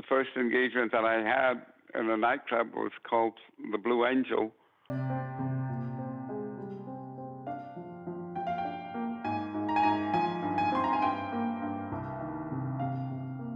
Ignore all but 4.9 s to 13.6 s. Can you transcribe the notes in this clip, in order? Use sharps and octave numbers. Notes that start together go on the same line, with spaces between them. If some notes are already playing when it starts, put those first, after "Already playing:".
Already playing: C3 D5
C4
C3
A#2
C4
G#3
G3
C4
C4
D4 F5
F3
F3
F3 G5
F5
G5
D4
A#3
G#2 G#5
G#2
A#5
G#5
G#2 A#5
F3 G#5
G2
G#5
C4 C6
A#5
G#5
G2 G5
A#3
G2
C2
D#3
C3
C3 F5
C3
A#3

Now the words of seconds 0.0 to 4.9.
first engagement that I had in a nightclub was called the Blue Angel,